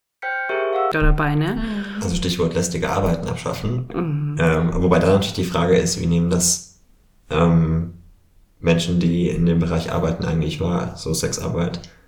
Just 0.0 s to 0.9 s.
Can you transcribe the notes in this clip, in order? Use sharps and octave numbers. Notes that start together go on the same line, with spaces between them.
C5 G5 F6 G6 B6 C#7
G4 G#4 A#4 C5 E5 C#6
F5 F#5 E6